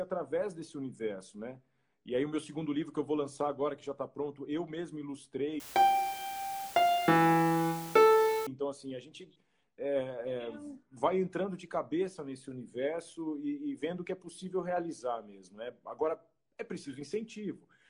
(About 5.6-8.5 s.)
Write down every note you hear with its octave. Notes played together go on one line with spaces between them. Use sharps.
G5
F5
E3
A4